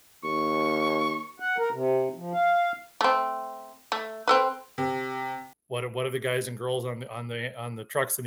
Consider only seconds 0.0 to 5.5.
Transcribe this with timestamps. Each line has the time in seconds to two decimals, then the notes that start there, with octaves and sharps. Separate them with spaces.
0.24 D#2 C#6
1.40 F#5
1.58 A#4
1.72 C3
2.15 F3
2.33 F5
3.01 A3 C4
3.92 A3
4.28 C4 A4 B4
4.78 C3